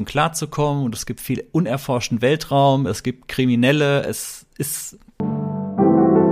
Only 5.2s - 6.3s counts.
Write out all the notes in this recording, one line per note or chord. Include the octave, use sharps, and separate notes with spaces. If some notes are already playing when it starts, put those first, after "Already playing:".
Already playing: G2 D3 A3
G2 E3 A3 C4 G4
F#4
A4